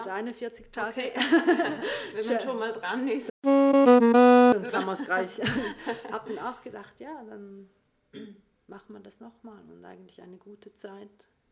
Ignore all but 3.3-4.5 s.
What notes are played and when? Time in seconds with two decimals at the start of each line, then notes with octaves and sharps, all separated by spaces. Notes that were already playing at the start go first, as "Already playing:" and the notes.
3.45 C#4
3.73 C#4
3.86 B3
4.00 A#3
4.14 B3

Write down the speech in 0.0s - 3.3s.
für deine 40 Tage. Okay. Wenn man schon mal dran ist.